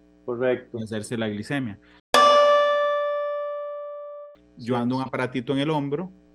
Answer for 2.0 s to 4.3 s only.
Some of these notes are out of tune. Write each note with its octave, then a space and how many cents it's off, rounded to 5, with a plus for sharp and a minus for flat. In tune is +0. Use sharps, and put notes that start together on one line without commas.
D5 -10